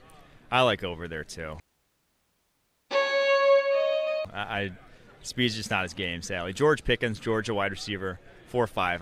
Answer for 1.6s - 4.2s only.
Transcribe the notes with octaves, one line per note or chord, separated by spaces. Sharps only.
C#5
D#5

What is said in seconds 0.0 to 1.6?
I like over there too.